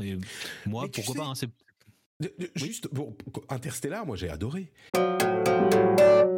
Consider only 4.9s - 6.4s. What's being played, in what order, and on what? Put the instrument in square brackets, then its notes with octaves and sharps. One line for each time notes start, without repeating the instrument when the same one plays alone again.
[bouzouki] F3 [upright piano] F#3
[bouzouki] A2 [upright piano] F#3
[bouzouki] F3 [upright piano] F#3
[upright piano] G3
[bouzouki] A2 [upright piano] F#3
[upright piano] F#3 [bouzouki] D4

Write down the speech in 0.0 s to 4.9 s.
Et moi, pourquoi pas hein, Juste pour Interstellar, moi j'ai adoré.